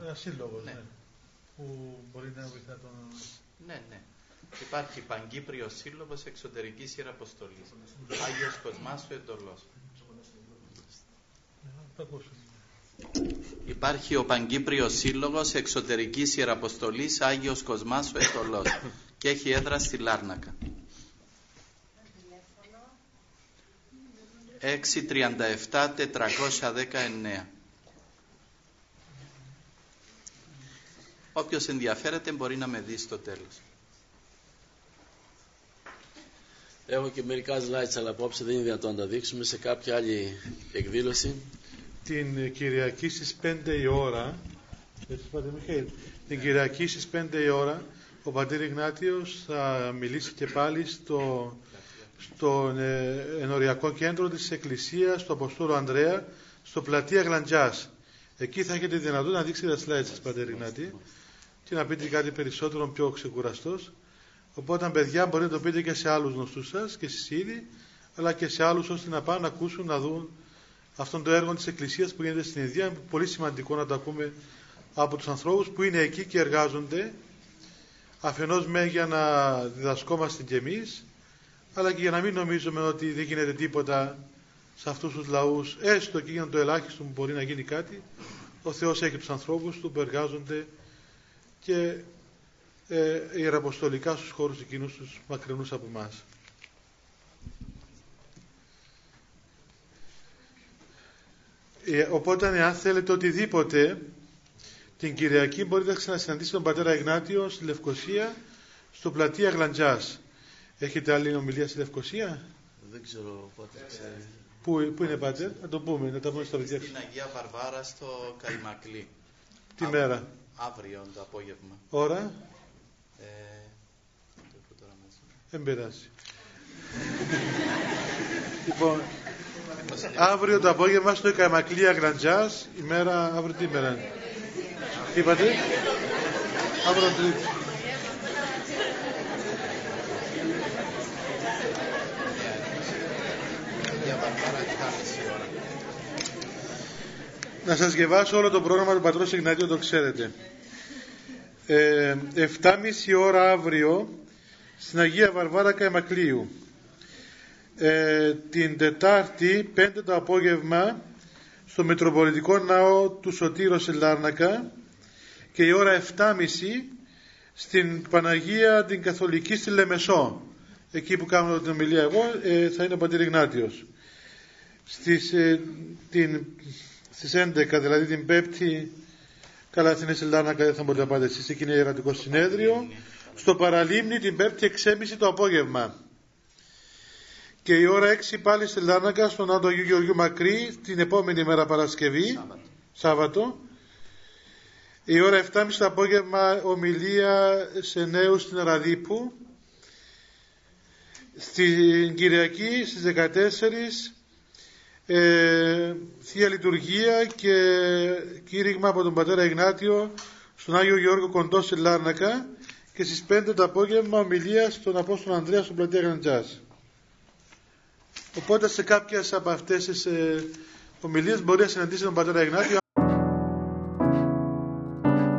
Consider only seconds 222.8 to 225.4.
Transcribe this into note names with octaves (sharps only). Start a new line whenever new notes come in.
E2 B2 F#3 B3 D4 F#4
C#3 E3 B3 C#4 E4
C#3 G3 B3 D4